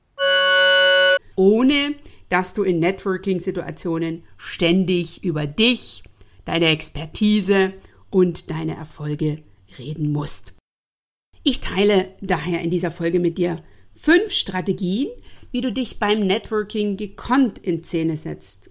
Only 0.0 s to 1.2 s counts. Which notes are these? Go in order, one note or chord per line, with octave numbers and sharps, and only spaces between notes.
C#5 F#6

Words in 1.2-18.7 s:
ohne dass du in Networking-Situationen ständig über dich, deine Expertise und deine Erfolge reden musst. Ich teile daher in dieser Folge mit dir fünf Strategien, wie du dich beim Networking gekonnt in Szene setzt.